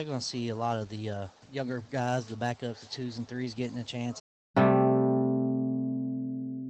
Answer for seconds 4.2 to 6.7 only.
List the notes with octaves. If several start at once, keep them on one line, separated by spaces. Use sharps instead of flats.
C3 G3 A3